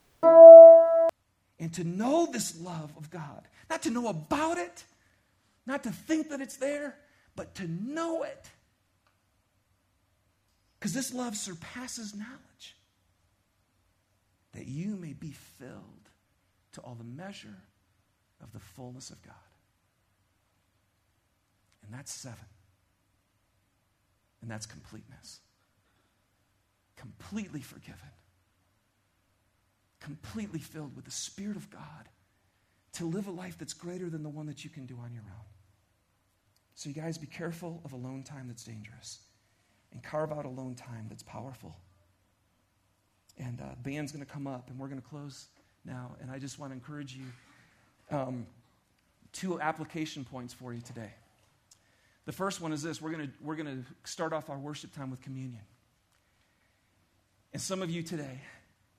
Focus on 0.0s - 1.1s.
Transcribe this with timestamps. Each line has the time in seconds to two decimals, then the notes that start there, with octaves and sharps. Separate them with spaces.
0.23 E4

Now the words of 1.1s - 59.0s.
And to know this love of God, not to know about it, not to think that it's there, but to know it. Because this love surpasses knowledge. That you may be filled to all the measure of the fullness of God. And that's seven. And that's completeness. Completely forgiven. Completely filled with the Spirit of God to live a life that's greater than the one that you can do on your own. So, you guys, be careful of alone time that's dangerous and carve out alone time that's powerful. And uh, band's going to come up, and we're going to close now. And I just want to encourage you um, two application points for you today. The first one is this we're going we're going to start off our worship time with communion. And some of you today